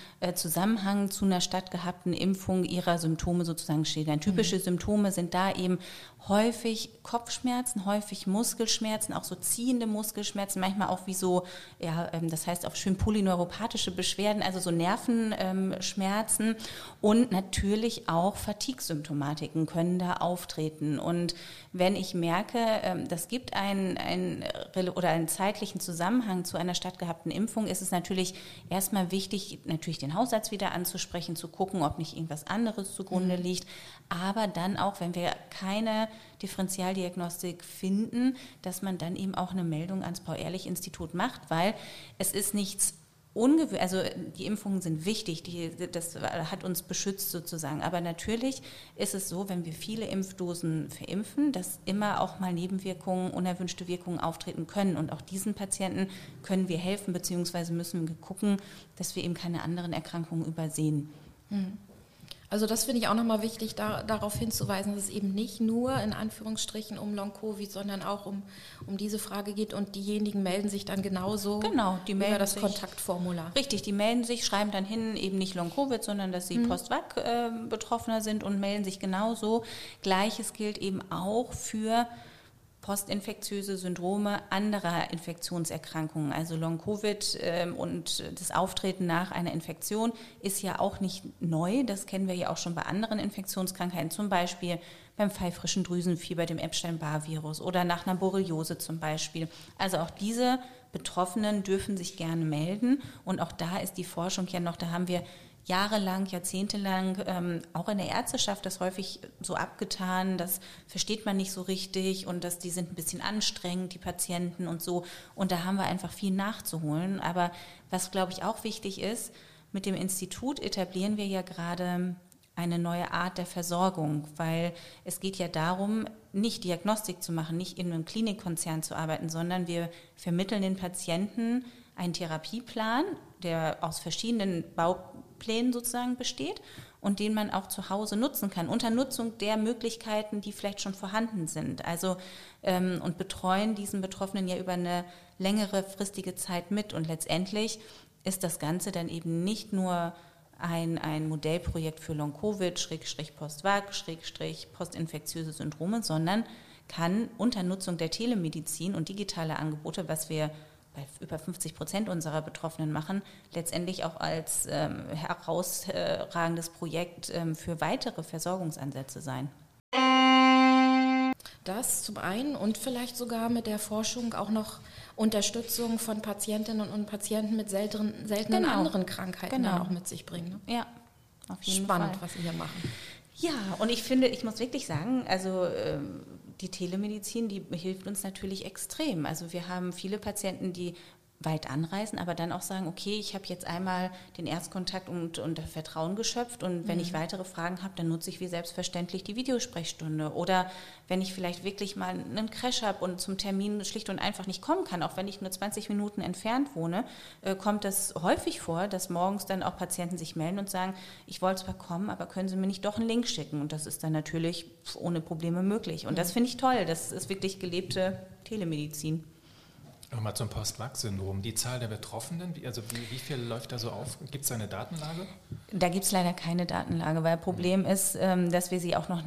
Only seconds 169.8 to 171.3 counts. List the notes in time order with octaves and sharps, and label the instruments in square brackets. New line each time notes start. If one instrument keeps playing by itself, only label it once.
[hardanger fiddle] C4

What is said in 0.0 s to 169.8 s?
äh, Zusammenhang zu einer stattgehabten Impfung ihrer Symptome sozusagen schildern. Typische mhm. Symptome sind da eben häufig Kopfschmerzen, häufig Muskelschmerzen, auch so ziehende Muskelschmerzen, manchmal auch wie so, ja, ähm, das heißt auch schön polyneuropathische Beschwerden, also so Nervenschmerzen und natürlich auch Fatigue-Symptomatiken können da auftreten und wenn ich merke, ähm, das gibt einen, einen oder einen zeitlichen Zusammenhang zu einer stattgehabten Impfung, ist es natürlich erstmal wichtig, natürlich den Hausarzt wieder anzusprechen, zu gucken, ob nicht irgendwas anderes zugrunde mhm. liegt. Aber dann auch, wenn wir keine Differentialdiagnostik finden, dass man dann eben auch eine Meldung ans Paul-Ehrlich-Institut macht, weil es ist nichts ungewöhnlich, also die Impfungen sind wichtig, die, das hat uns beschützt sozusagen. Aber natürlich ist es so, wenn wir viele Impfdosen verimpfen, dass immer auch mal Nebenwirkungen, unerwünschte Wirkungen auftreten können. Und auch diesen Patienten können wir helfen, beziehungsweise müssen wir gucken, dass wir eben keine anderen Erkrankungen übersehen. Hm. Also das finde ich auch nochmal wichtig, da, darauf hinzuweisen, dass es eben nicht nur in Anführungsstrichen um Long-Covid, sondern auch um, um diese Frage geht und diejenigen melden sich dann genauso genau, die melden über das sich, Kontaktformular. Richtig, die melden sich, schreiben dann hin, eben nicht Long-Covid, sondern dass sie mhm. Post-Vac-Betroffener äh, sind und melden sich genauso. Gleiches gilt eben auch für postinfektiöse Syndrome anderer Infektionserkrankungen. Also Long-Covid ähm, und das Auftreten nach einer Infektion ist ja auch nicht neu. Das kennen wir ja auch schon bei anderen Infektionskrankheiten, zum Beispiel beim pfeifrischen Drüsenfieber, dem Epstein-Barr-Virus oder nach einer Borreliose zum Beispiel. Also auch diese Betroffenen dürfen sich gerne melden. Und auch da ist die Forschung ja noch, da haben wir jahrelang, jahrzehntelang ähm, auch in der Ärzteschaft das häufig so abgetan, das versteht man nicht so richtig und dass die sind ein bisschen anstrengend, die Patienten und so. Und da haben wir einfach viel nachzuholen. Aber was, glaube ich, auch wichtig ist, mit dem Institut etablieren wir ja gerade eine neue Art der Versorgung, weil es geht ja darum, nicht Diagnostik zu machen, nicht in einem Klinikkonzern zu arbeiten, sondern wir vermitteln den Patienten einen Therapieplan, der aus verschiedenen Bauplänen sozusagen besteht und den man auch zu Hause nutzen kann, unter Nutzung der Möglichkeiten, die vielleicht schon vorhanden sind. Also ähm, und betreuen diesen Betroffenen ja über eine längere fristige Zeit mit. Und letztendlich ist das Ganze dann eben nicht nur ein, ein Modellprojekt für Long-Covid, Schrägstrich Post-Vac, Schrägstrich postinfektiöse Syndrome, sondern kann unter Nutzung der Telemedizin und digitale Angebote, was wir bei über 50 Prozent unserer Betroffenen machen, letztendlich auch als ähm, herausragendes Projekt ähm, für weitere Versorgungsansätze sein.